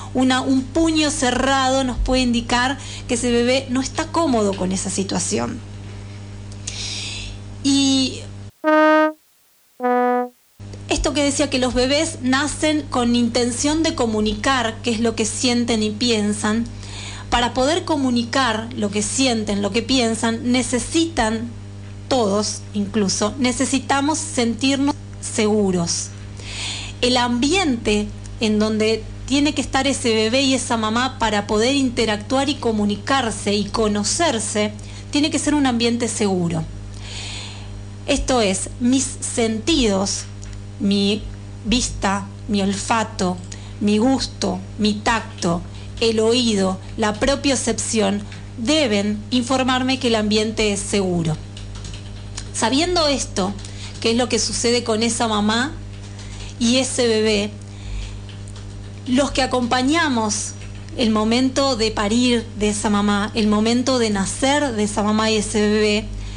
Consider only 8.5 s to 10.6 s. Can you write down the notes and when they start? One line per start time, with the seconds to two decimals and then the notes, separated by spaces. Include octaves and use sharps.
8.65 D#4
9.82 B3